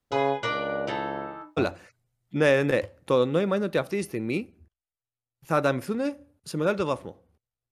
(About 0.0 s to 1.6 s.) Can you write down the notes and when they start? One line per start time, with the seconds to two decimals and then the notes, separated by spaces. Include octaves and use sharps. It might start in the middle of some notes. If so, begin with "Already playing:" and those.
0.12 C#3 G#4 B4
0.43 C#2 D4 A#4 D5
0.87 E3 D#4 A4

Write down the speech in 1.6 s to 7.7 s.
όλα. Ναι, ναι, ναι. Το νόημα είναι ότι αυτή τη στιγμή θα ανταμειφθούν σε μεγαλύτερο βαθμό.